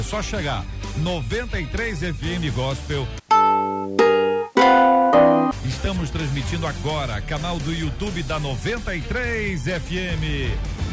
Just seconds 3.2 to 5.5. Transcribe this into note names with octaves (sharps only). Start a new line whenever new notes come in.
G2 A4
G#4 A#4
C4 F4 B4 F5 F#5
E3 C4 D4 D#5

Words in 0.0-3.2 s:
É só chegar. 93 FM Gospel.